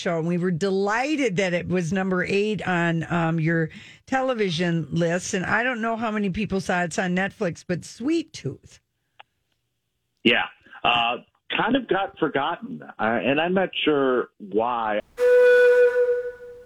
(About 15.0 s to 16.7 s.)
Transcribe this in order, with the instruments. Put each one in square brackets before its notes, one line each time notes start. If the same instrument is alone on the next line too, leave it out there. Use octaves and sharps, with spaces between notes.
[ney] B4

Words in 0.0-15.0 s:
show, and we were delighted that it was number eight on um, your television list. And I don't know how many people saw it. it's on Netflix, but Sweet Tooth. Yeah. Uh, kind of got forgotten. Uh, and I'm not sure why.